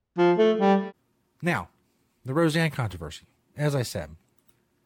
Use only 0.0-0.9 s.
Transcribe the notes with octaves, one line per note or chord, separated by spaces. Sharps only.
F3
A3
G3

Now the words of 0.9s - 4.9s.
Now, the Roseanne controversy. As I said,